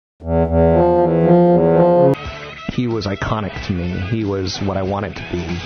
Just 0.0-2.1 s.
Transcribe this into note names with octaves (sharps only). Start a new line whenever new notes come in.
E2
E2
F3
E2
F3
E2
F3
C#3